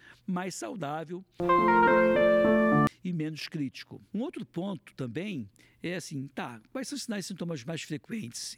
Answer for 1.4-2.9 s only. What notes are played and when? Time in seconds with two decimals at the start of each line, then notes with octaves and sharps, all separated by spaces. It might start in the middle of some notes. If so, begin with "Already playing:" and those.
Already playing: F3
1.49 C5
1.58 A3
1.68 A#4
1.83 A#4
1.87 A3 C5
2.15 A3 D5
2.44 A3
2.72 D3